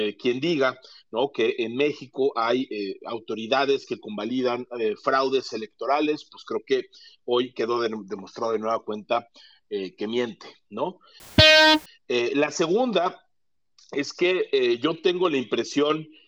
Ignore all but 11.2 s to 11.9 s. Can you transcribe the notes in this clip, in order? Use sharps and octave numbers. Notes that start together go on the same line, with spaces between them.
D#4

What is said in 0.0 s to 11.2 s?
quien diga ¿no? que en México hay autoridades que convalidan fraudes electorales, pues creo que hoy quedó demostrado de nueva cuenta que miente, ¿no?